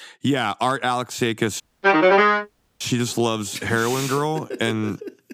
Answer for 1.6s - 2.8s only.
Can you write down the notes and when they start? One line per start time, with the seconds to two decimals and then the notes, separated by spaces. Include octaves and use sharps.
1.85 G3
1.93 D#3
2.02 F#3
2.10 G3
2.18 G#3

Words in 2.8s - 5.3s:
She just loves Heroin Girl and